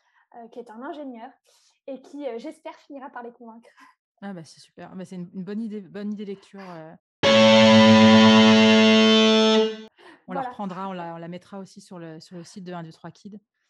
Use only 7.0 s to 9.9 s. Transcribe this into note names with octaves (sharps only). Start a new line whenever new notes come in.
A3 C#5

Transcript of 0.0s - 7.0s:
qui est un ingénieur et qui, j'espère, finira par les convaincre. Ah bah c'est super, bah, c'est une, bonne idée, bonne idée lecture.